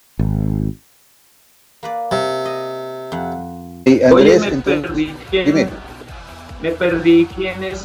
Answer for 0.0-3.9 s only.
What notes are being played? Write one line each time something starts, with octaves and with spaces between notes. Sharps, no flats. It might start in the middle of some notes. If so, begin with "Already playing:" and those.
G#1
A#3 B4 D5
C3
D#5
F2 F#5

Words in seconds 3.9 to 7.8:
Andrés, me perdí quién, me perdí quiénes